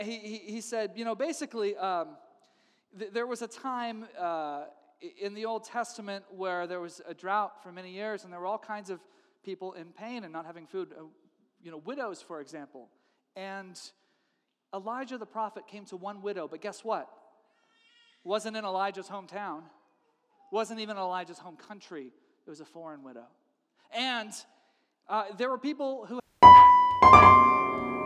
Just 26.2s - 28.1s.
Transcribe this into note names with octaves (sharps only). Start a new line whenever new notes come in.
B5
C6
D6
C6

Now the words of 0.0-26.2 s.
he, he, he said, you know, basically, um, th- there was a time uh, in the Old Testament where there was a drought for many years, and there were all kinds of people in pain and not having food, uh, you know, widows, for example. And Elijah the prophet came to one widow, but guess what? Wasn't in Elijah's hometown, wasn't even Elijah's home country. It was a foreign widow. And uh, there were people who